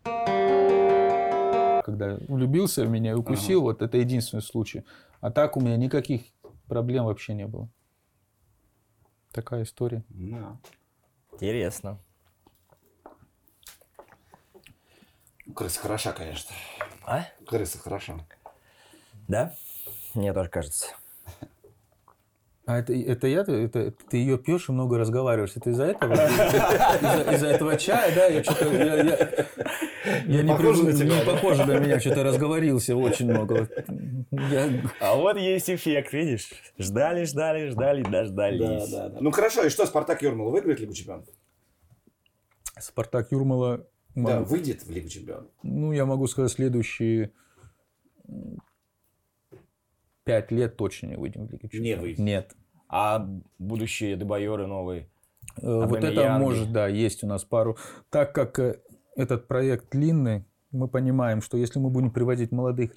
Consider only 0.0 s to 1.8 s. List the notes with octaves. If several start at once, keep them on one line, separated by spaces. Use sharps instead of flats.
A#3
G3
C#4
A#3
G3
G3
E4
A#3